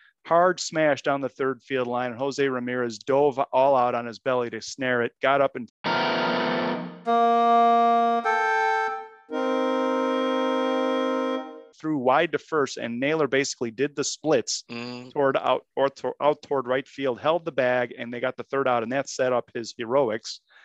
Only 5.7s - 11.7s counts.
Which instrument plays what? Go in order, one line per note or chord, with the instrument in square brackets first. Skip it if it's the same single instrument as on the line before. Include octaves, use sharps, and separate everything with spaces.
[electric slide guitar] F3 A3 B3 D#4 A#4
[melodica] A#3
A4 G5
[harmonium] C4 D#4 A#4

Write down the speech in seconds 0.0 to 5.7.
hard smash down the third field line. And Jose Ramirez dove all out on his belly to snare it, got up and